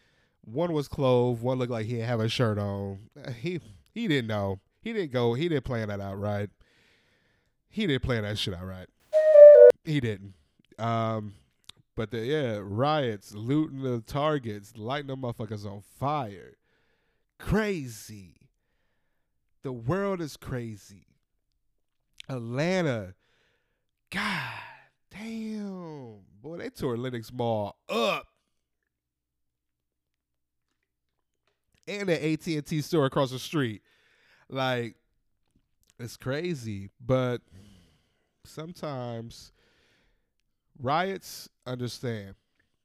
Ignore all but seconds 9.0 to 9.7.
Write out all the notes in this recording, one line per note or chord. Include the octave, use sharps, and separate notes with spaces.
D#5
D5
B4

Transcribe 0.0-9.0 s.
One was clothed. One looked like he didn't have a shirt on. He he didn't know. He didn't go. He didn't plan that out right. He didn't plan that shit out right.